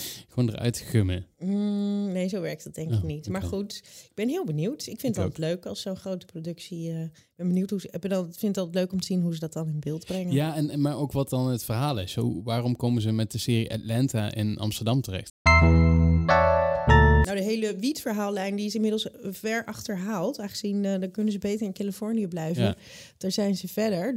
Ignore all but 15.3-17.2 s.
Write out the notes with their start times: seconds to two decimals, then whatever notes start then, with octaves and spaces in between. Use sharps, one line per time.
15.46 E2 E5 A#5 C6 E6 C7
15.62 E2 E3
16.29 C#5 D5 E5 F#5 A5
16.87 D2 A#2 A4 A#5 A6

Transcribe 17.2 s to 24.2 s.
Nou, de hele wietverhaallijn die is inmiddels ver achterhaald. Aangezien eh, dan kunnen ze beter in Californië blijven. Ja. Daar zijn ze verder.